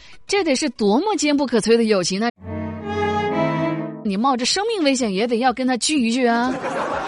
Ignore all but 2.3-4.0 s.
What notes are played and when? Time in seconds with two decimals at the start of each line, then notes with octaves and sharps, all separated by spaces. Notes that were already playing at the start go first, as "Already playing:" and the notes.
2.41 F#2 D#3 A3 D#4
2.86 F#2 D#3 A3 G#4
3.30 D#3 A3 C4 D#4 E4